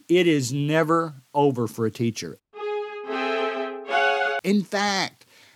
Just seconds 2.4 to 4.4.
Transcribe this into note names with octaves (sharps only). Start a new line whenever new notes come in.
G#4
C4 G#4 A4 E5 G5
G#4 C#5 F5 F#5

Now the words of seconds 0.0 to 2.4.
It is never over for a teacher.